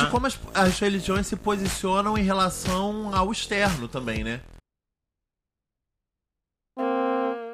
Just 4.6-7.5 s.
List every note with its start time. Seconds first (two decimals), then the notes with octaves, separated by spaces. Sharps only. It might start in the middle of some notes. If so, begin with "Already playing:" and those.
6.78 A#3 C4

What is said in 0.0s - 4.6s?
e de como as, as religiões se posicionam em relação ao externo também, né?